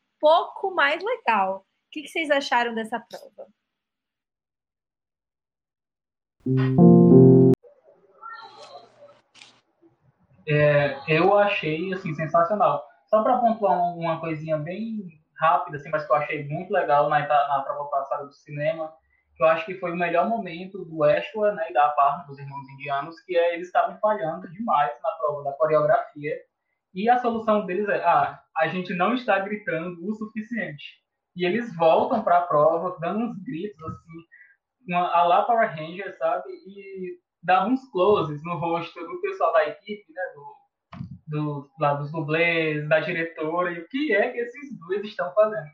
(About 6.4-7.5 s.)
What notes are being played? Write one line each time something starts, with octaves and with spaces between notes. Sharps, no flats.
C3
F3 A#3
C3